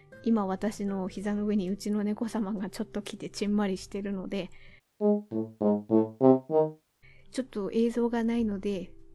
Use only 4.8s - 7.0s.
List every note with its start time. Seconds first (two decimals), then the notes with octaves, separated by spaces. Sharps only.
5.01 G#3
5.31 A2
5.61 G#2
5.91 A2
6.21 C3
6.50 D#3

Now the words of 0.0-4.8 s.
今私の膝の上にうちの猫様がちょっと来てちんまりしてるので、